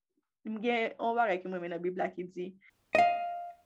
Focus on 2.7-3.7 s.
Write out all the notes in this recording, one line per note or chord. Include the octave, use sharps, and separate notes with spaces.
D#5 F5